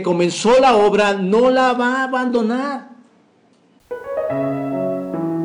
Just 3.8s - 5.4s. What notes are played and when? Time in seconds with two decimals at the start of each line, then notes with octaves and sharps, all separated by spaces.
3.91 B4
4.04 C#5
4.17 D#5
4.30 C#3 E5
4.72 F#3 C#4
5.14 E3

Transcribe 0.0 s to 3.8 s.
comenzó la obra no la va a abandonar.